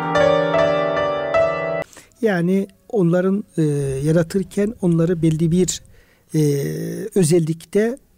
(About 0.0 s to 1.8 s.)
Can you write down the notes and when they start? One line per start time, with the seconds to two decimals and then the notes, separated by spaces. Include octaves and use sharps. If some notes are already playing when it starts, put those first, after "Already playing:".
Already playing: E2 D3 G4 A#4
0.15 D5
0.20 C#5
0.54 E5
0.58 D5
0.97 D5
1.34 E5